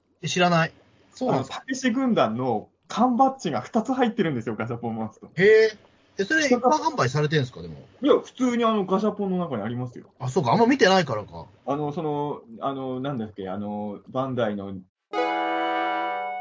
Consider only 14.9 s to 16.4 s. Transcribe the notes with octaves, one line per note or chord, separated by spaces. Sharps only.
G3 E4 G#4 B4 F#5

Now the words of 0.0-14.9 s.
え知らない。そうなんですか。たけし軍団の缶バッジが2つ入ってるんですよ、ガチャポン回すと。へえ。え、それ一般販売されてるんですか、でも。いや、普通にあのガチャポンの中にありますよ。あ、そうか、あんま見てないからか。あの、その、あの、なんだっけ、あの、バンダイの